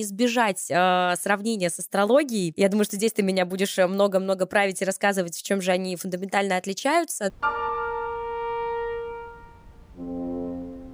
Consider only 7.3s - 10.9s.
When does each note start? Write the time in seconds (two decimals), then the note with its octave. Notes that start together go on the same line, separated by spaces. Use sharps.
7.43 A#4 A5 D6 F6
9.96 F2 C4